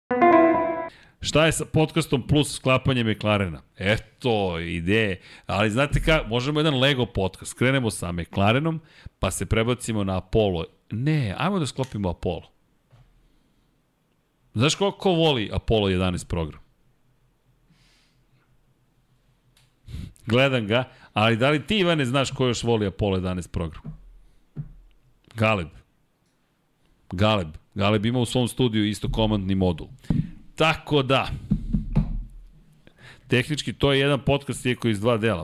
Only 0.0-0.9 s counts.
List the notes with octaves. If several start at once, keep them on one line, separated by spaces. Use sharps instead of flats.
B3
F4
E4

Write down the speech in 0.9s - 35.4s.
Šta je sa podcastom plus sklapanjem McLarena? Eto, ideje. Ali znate ka, možemo jedan Lego podcast. Krenemo sa McLarenom, pa se prebacimo na Apollo. Ne, ajmo da sklopimo Apollo. Znaš ko, ko voli Apollo 11 program? Gledam ga, ali da li ti Ivane znaš ko još voli Apollo 11 program? Galeb. Galeb. Galeb ima u svom studiju isto komandni modul. Tako da, tehnički to je jedan podcast iako iz dva dela.